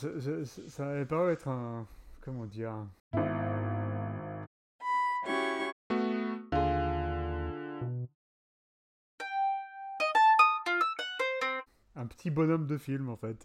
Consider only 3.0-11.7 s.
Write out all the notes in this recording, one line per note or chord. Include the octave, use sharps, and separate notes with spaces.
G#1 G#2 B3 E4
B5
C#4 E4 F#4 G4 C#6
A3 B3 F#4
D#2 D3 F4 G#4
B2
G5
D#5
A5
D#6
F4
E6
F#5
C5
C4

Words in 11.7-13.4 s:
un, petit bonhomme de film en fait.